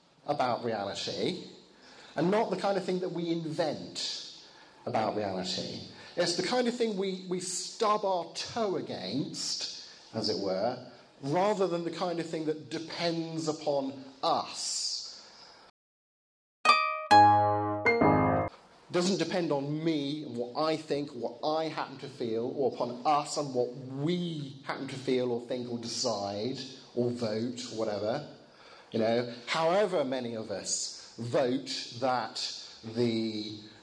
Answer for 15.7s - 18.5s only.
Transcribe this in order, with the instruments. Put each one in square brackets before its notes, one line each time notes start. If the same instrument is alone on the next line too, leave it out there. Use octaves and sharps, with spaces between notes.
[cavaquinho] D#5 D6
[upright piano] G#2 [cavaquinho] G#5
[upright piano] A#3 C7
G#1 F2 G#4